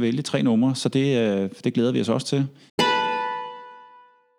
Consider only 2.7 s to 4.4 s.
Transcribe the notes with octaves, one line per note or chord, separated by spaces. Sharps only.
B4 A5 B5